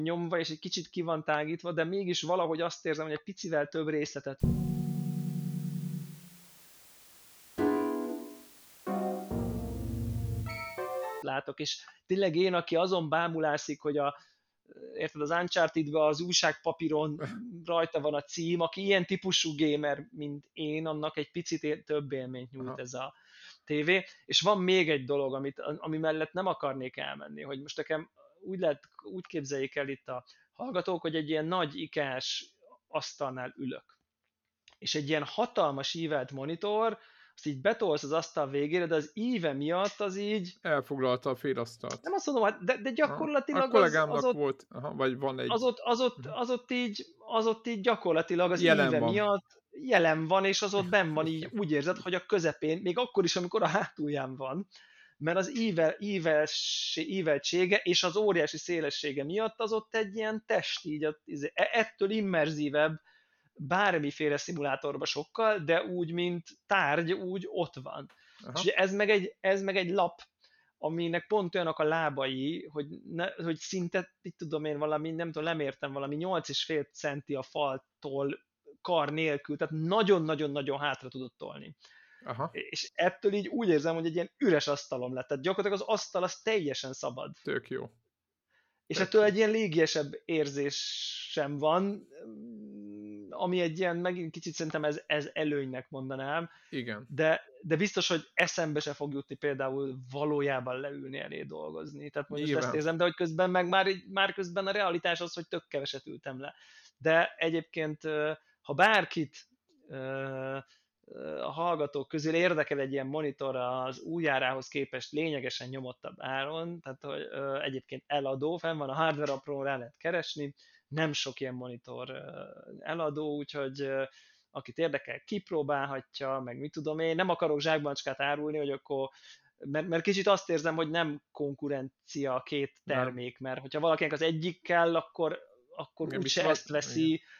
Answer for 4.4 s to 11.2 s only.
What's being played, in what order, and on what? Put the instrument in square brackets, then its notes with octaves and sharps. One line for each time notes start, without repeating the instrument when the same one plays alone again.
[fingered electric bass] D3 F3 F#3 A#3
[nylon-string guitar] B3 D4 E4 F4 G#4 E5
[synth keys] G3 C4 D#4 F4 F#4
B1 F2 A2 A#3
E5 A#5 C#7 D7
F#4 C5 D5
A4 A5 A#6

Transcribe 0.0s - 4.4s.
nyomva, és egy kicsit ki van tágítva, de mégis valahogy azt érzem, hogy egy picivel több részletet